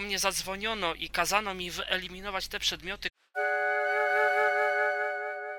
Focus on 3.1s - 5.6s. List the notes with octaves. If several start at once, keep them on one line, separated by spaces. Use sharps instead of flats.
G#4 D5 F#5 F#6